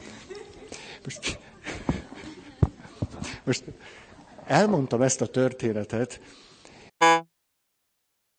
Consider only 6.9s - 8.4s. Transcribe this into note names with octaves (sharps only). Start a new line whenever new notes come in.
E3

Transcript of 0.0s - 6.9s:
Most, most elmondtam ezt a történetet,